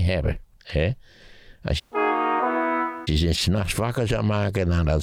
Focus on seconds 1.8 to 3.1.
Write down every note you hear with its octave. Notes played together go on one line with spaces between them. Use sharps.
A#3 D#4 F#4 G#4
B3 E4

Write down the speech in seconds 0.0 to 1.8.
hebben. Hè. Als